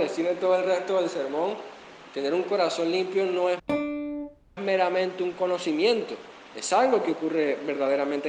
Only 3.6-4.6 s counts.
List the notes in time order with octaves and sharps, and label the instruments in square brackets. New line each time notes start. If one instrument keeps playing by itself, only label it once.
[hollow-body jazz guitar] D4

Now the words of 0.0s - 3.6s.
de decir en todo el resto del sermón, tener un corazón limpio no es